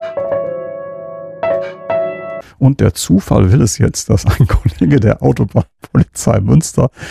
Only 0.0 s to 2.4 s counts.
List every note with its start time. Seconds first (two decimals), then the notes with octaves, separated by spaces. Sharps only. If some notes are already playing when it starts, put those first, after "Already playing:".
Already playing: E5
0.17 C#5
0.24 E5
0.32 C#5
0.44 C5
1.43 E5
1.50 C#5
1.90 E5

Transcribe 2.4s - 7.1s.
und der Zufall will es jetzt, dass ein Kollege der Autobahnpolizei Münster